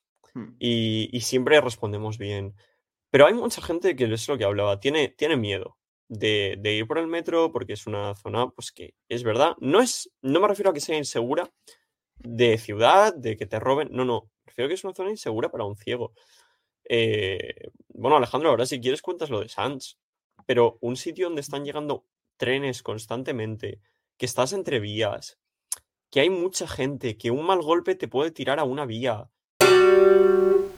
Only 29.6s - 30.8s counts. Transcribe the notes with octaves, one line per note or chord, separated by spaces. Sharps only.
G3 F#4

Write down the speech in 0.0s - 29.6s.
Hmm. Y, siempre respondemos bien. Pero hay mucha gente que es lo que hablaba, tiene, tiene miedo. de, de, ir por el metro porque es una zona, pues que es verdad, no es, no me refiero a que sea insegura de ciudad, de que te roben, no, no, me refiero a que es una zona insegura para un ciego. Eh, bueno, Alejandro, ahora si quieres cuentas lo de Sanz, pero un sitio donde están llegando trenes constantemente, que estás entre vías, que hay mucha gente, que un mal golpe te puede tirar a una vía,